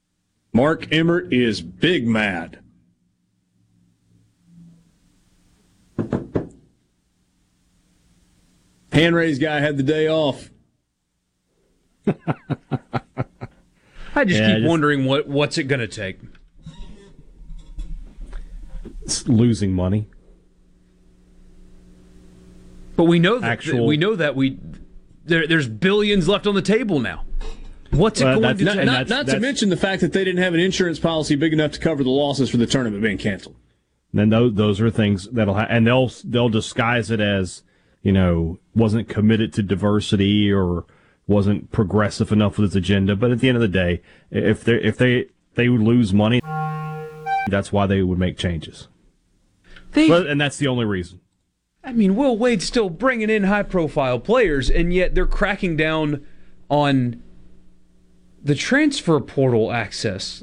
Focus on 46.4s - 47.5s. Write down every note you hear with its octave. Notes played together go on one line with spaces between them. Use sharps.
D#3
G5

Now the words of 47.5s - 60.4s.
that's why they would make changes. But- and that's the only reason. I mean, Will Wade's still bringing in high profile players, and yet they're cracking down on the transfer portal access.